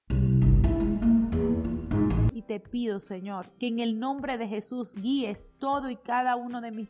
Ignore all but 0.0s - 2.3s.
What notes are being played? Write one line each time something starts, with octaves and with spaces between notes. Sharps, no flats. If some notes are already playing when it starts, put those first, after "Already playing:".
C2
G1
E4
G#3
A#3
E2
F4
G#2
A1